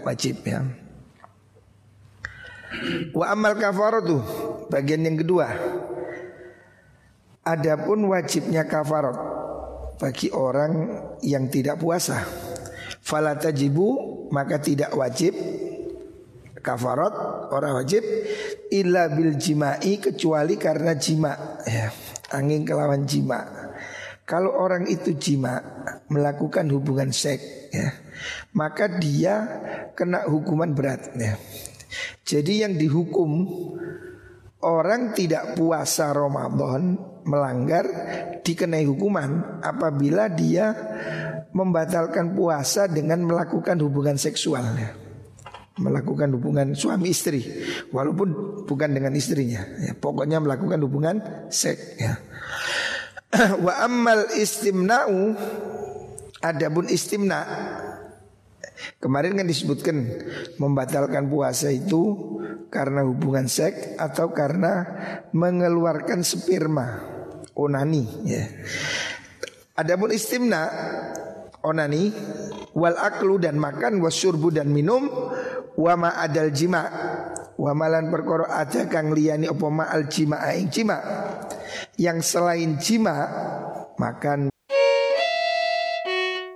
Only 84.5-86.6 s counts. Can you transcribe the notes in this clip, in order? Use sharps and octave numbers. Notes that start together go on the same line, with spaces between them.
A#4 C#5
E5 F5
F#4